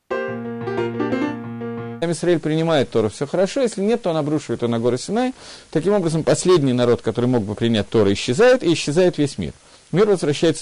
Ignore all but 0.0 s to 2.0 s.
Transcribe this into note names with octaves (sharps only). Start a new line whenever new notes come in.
A#3 G4 C5
A#2
A#3
A#2
G4
A#2 F4 A#4
A#3
D4 G4
A#3 C4
D4
A#2
A#2
A#3
A#2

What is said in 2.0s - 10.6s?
Амисраиль принимает Тору, все хорошо, если нет, то он обрушивает ее на гору Синай. Таким образом, последний народ, который мог бы принять Тору, исчезает, и исчезает весь мир. Мир возвращается